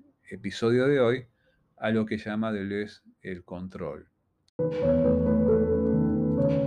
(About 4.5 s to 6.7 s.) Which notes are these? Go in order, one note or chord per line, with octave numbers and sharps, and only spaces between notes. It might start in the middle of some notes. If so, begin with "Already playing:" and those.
D#3 B4
E2 C#5
A3 B4
A3 B4
A3 A4
C#4
D#3
C#4
C#3 C#5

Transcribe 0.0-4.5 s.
episodio de hoy, a lo que llama Deleuze el control.